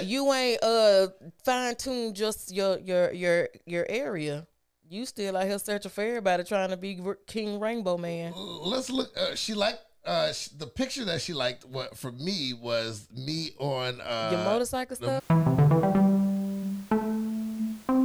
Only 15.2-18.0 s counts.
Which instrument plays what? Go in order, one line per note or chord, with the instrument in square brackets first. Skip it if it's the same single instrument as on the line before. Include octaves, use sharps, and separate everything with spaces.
[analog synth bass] E3
C3
D3
E3
G3
G3
A3
C4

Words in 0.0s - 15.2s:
you ain't uh fine tune just your your your your area. You still out here searching for everybody trying to be King Rainbow Man. Let's look. Uh, she liked uh, sh- the picture that she liked. What for me was me on uh, Your motorcycle the stuff?